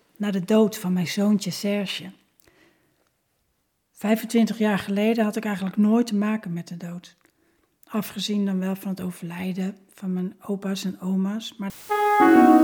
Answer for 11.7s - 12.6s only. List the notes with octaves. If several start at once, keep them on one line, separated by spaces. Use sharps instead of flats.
G#4
C#4 E4 F#4
B3 D#4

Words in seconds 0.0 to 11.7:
na de dood van mijn zoontje Serge. 25 jaar geleden had ik eigenlijk nooit te maken met de dood. Afgezien dan wel van het overlijden van mijn opa's en oma's, maar